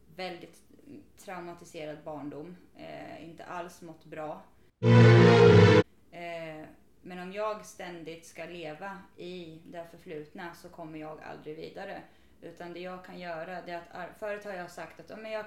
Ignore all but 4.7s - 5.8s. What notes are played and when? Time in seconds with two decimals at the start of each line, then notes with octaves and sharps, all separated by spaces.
4.81 A#2 F3 A4 B4
5.13 G#4 A#4
5.44 G#2 F3 A4 B4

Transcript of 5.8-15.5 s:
Eh, Men om jag ständigt ska leva i det förflutna så kommer jag aldrig vidare. Utan det jag kan göra, det är att förut har jag sagt att men jag